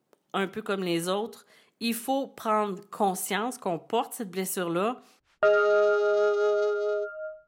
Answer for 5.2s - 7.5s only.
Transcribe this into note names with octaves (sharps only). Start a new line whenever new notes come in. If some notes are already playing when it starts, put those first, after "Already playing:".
G#4 D#5 F6